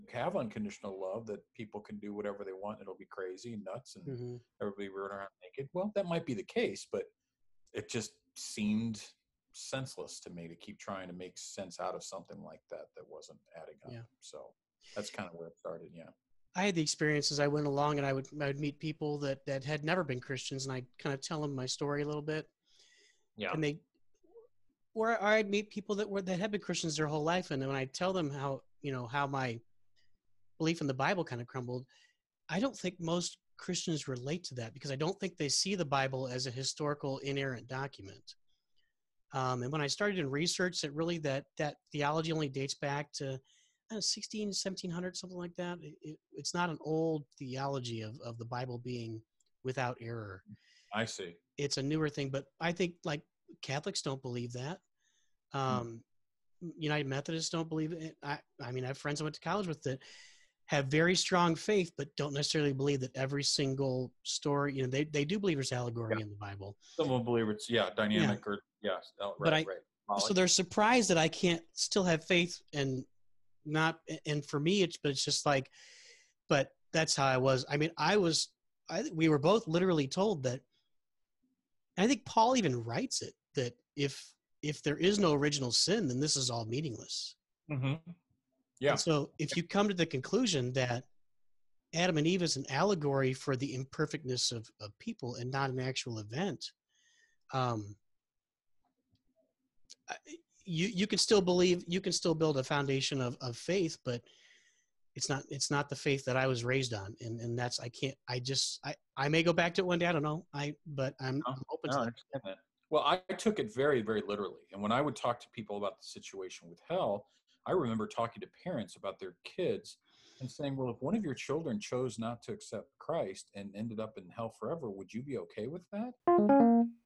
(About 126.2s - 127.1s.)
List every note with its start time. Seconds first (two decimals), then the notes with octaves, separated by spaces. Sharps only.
126.28 F4
126.38 G#3
126.49 C#4
126.60 A#3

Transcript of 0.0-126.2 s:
have unconditional love that people can do whatever they want it'll be crazy and nuts and hmm everybody run around naked well that might be the case but it just seemed senseless to me to keep trying to make sense out of something like that that wasn't adding up Yeah. so that's kind of where it started yeah I had the experience as I went along, and I would I would meet people that that had never been Christians, and I kind of tell them my story a little bit, yeah and they, or, or I'd meet people that were that had been Christians their whole life, and when I tell them how you know how my belief in the Bible kind of crumbled, I don't think most Christians relate to that because I don't think they see the Bible as a historical inerrant document. Um, and when I started in research, that really that that theology only dates back to uh, 16, 1700, something like that. It, it, it's not an old theology of, of the Bible being without error. i see It's a newer thing, but I think like Catholics don't believe that. Um, United Methodists don't believe it. I, I mean, I have friends I went to college with that have very strong faith, but don't necessarily believe that every single story, you know, they, they do believe there's allegory in the Bible. some will believe it's yeah dynamic or yeah oh, right, But I- right so they're surprised that I can't still have faith and not and for me it's but it's just like but that's how I was. I mean, I was I we were both literally told that I think Paul even writes it that if if there is no original sin then this is all meaningless. mm-hmm. yeah And so if you come to the conclusion that Adam and Eve is an allegory for the imperfectness of, of people and not an actual event, um, I- you you can still believe you can still build a foundation of, of faith, but it's not it's not the faith that I was raised on, and and that's I can't I just I I may go back to it one day I don't know I but I'm, No, I'm open No, to that. that. Well, I took it very, very literally. And when I would talk to people about the situation with hell, I remember talking to parents about their kids and saying, Well, if one of your children chose not to accept Christ and ended up in hell forever, would you be okay with that?